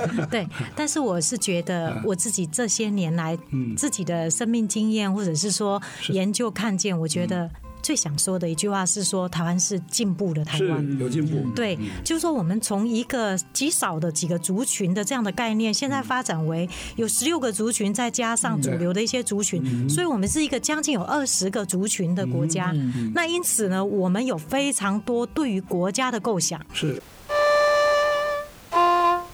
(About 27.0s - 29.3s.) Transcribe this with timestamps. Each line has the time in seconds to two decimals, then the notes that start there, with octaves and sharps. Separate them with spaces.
27.32 D5
28.74 F4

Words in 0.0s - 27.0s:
对，但是我是觉得我自己这些年来自己的生命经验，或者是说研究看见，我觉得。最想说的一句话是说，台湾是进步的台湾，有进步。对，就是说我们从一个极少的几个族群的这样的概念，现在发展为有十六个族群，再加上主流的一些族群，所以我们是一个将近有二十个族群的国家。那因此呢，我们有非常多对于国家的构想，是。